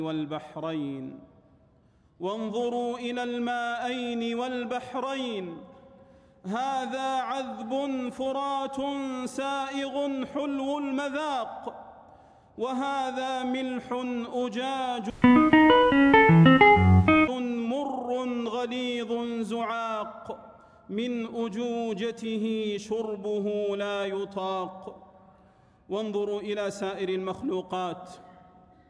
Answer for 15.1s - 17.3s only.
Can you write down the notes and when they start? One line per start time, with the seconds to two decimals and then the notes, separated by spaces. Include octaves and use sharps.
15.24 B3
15.36 D#4
15.53 D#4
15.70 B4
15.92 C#4
16.14 A4
16.29 E3
16.46 C4
16.61 G#4
16.76 F#2
17.08 D#4